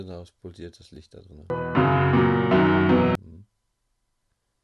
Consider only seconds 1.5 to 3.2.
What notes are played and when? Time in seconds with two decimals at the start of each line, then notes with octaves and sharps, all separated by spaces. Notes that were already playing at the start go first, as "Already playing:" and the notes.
Already playing: E2 B2 B4 B5
1.75 F#2 C#3 F#3
2.13 A#2 F#3
2.51 F#2 D#3 F#3 E5
2.89 E2 B2 F#3